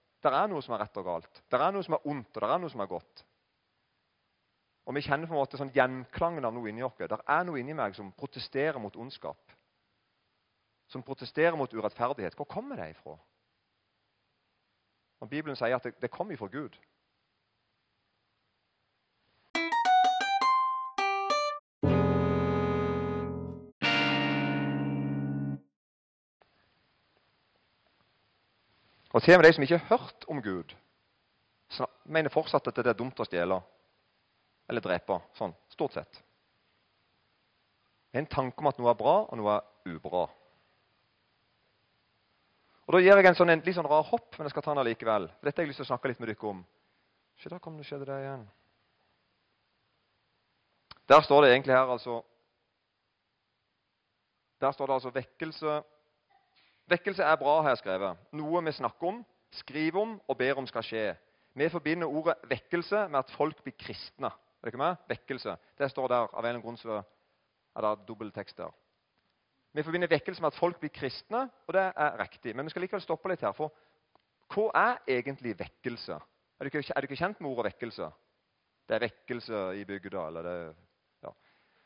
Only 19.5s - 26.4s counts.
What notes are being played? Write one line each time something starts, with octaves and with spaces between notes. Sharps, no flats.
E4
A#5
F#5
F#5
G5
C6
G4
D5
F1 G#3 B3
C#2 D4 A#4 F5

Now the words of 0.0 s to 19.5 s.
Det er noe som er rett og galt. Det er noe som er ondt, og det er noe som er godt. Og vi kjenner på en måte sånn gjenklangen av noe inni oss. Det er noe inni meg som protesterer mot ondskap. Som protesterer mot urettferdighet. Hvor kommer det ifra? Og Bibelen sier at det, det kommer ifra Gud.